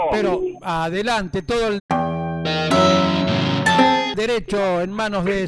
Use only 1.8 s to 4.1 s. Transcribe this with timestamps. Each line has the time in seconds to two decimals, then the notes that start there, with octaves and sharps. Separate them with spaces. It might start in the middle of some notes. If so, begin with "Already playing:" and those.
1.91 E2 G5
2.46 A#4 D#5
2.71 F#2 F#3 C#4 E4 E5
3.27 A2 C#3
3.66 F2 E5 A5
3.79 C4 G#4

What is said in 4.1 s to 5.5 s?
derecho en manos de